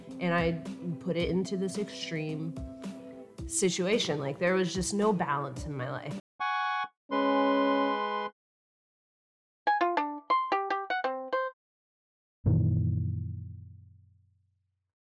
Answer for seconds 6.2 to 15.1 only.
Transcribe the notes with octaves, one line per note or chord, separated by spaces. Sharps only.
F#5 G#5 C#6
G#3 C#4 B4 C6
G#5
F4
D4
C6
G4
G4
F#5
C4
C5
F#2 A#2 D#3 E3